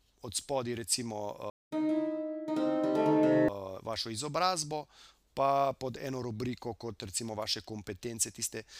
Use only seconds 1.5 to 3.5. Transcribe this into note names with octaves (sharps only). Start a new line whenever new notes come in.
D#4
E4
D#4
C4
G3
A3
D#3
C3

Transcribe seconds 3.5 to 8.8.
vašo izobrazbo, pa pod eno rubriko, kot recimo vaše kompetence, tiste